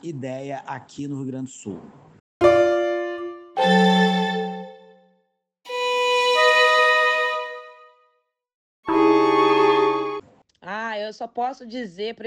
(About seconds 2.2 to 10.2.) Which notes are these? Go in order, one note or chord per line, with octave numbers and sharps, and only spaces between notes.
F4 D5
F#3 A4 C5 G5 A6
B4
D#5
C#3 D#4 E4 G4 G#4 A5 C#6